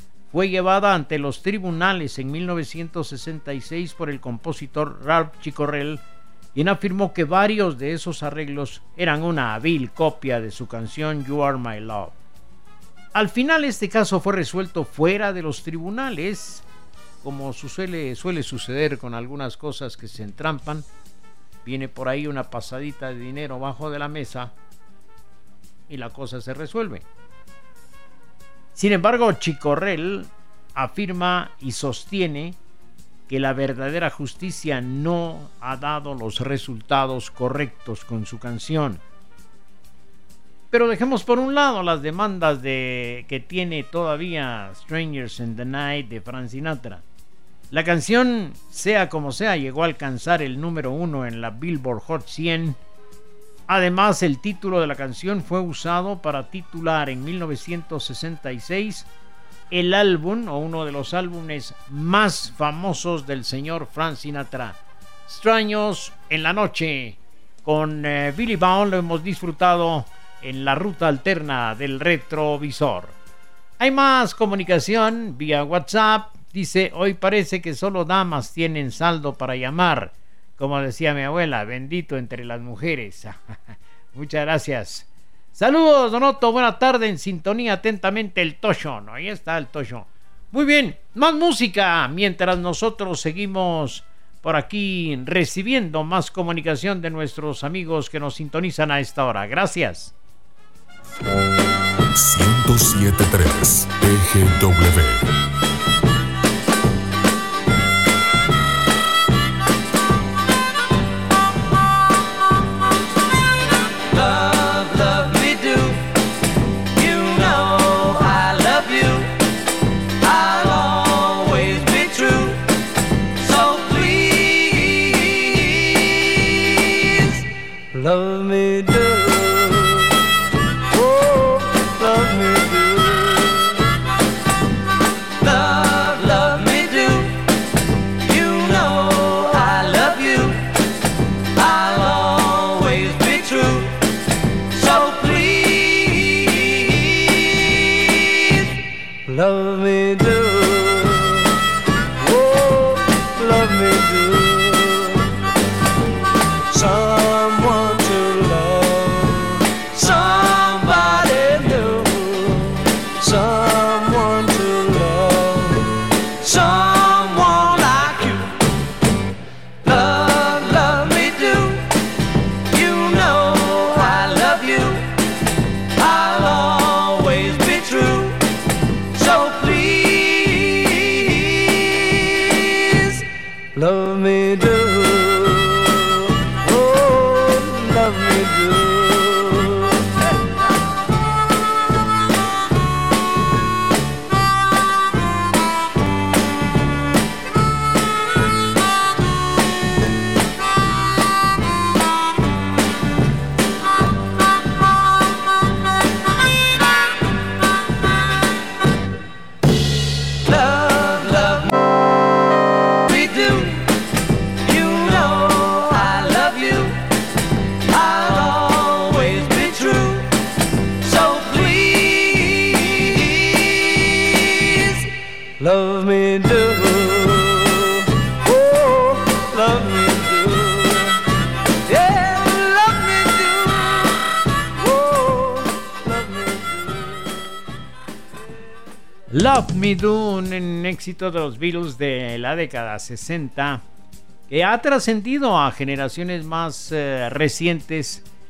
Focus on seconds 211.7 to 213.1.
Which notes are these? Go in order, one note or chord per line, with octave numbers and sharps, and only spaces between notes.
D3 G3 C4 E5
D#5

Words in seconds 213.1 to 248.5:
Me Do, un éxito de los Beatles de la década 60 que ha trascendido a generaciones más eh, recientes